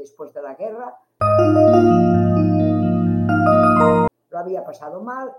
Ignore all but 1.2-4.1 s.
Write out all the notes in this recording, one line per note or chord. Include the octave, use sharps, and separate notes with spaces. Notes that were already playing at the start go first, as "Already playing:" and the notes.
G#2 D#5 D#6
F4 F5
D#4
D#5
A#3
F4 F5
F3
G#2
D#4
A#3
F3
G#2
D#4 F5 F6
D#5 D#6
A#3
D#5 D#6
F3 A#4 A#5 C6